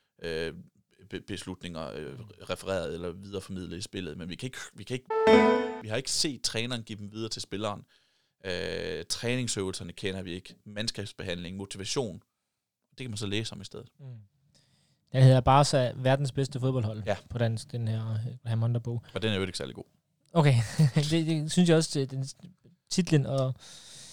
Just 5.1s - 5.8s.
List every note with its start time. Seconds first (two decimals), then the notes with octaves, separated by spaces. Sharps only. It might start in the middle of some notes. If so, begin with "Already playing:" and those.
Already playing: A4
5.27 A3
5.33 B3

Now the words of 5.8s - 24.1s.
vi har ikke set træneren give dem videre til spilleren. Øh, træningsøvelserne kender vi ikke. Mandskabsbehandling, motivation. Det kan man så læse om i stedet. Mm. Den hedder Barca, verdens bedste fodboldhold Ja. på dansk, den her øh, Graham Hunter-bog. Og den er jo ikke særlig god. Okay, det, det, synes jeg også, den titlen og